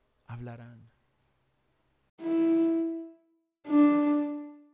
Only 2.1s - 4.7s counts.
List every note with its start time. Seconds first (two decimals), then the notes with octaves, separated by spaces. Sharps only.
2.21 E4
3.67 D4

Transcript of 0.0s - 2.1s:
hablarán.